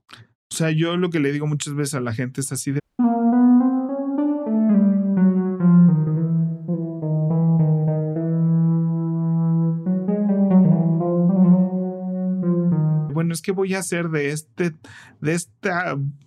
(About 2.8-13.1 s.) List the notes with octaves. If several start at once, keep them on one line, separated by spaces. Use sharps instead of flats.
B3
A#3
B3
C4
C#4
D4
A3
G#3
G3
F#3
F3
D#3
D#3
E3
F3
E3
D#3
E3
D#3
D#3
E3
F#3
G#3
G3
F#3
D#3
E3
F3
G3
F#3
F3
F#3
F3
D#3